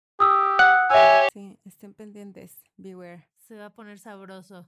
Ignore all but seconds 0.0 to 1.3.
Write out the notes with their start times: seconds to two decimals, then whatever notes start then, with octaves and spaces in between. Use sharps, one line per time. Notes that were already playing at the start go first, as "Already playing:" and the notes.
0.20 G4 D#6 E6
0.59 F#5
0.90 G4 C#5 E5 G#5 E6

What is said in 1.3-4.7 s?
sí, estén pendientes. Beware. Se va a poner sabroso.